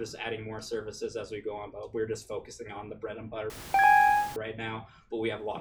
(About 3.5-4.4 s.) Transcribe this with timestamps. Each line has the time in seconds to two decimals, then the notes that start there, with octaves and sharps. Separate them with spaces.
3.74 G5
3.79 G#6
3.84 G#5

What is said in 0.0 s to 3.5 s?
just adding more services as we go on. But we're just focusing on the bread and butter